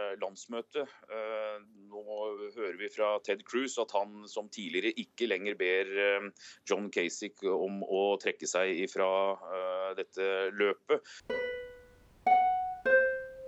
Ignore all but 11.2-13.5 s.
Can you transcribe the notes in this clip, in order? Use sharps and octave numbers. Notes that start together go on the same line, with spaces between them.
B4
F#5
C5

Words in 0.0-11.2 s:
landsmøte. Nå hører vi fra Ted Cruz at han som tidligere ikke lenger ber John Casick om å trekke seg ifra dette løpet.